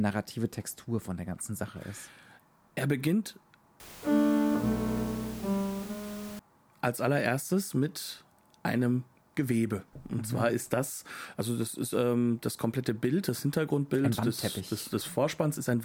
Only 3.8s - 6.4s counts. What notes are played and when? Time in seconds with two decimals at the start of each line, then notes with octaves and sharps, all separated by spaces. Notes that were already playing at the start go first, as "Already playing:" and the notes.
4.04 A3 D4
4.59 B1 A3
5.41 G3
5.85 G#3